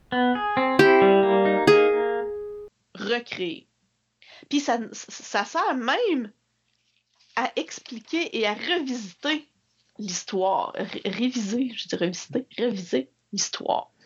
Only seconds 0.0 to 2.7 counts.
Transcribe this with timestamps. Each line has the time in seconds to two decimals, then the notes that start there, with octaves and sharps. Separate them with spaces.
0.12 B3
0.35 G#4
0.57 C4
0.79 E4 G4
1.02 G3
1.23 A#3
1.45 D#4
1.67 A#3 G#4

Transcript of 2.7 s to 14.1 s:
recréer. Puis ça, ça sert même à expliquer et à revisiter l'histoire. réviser, je dis revisiter, réviser l'histoire.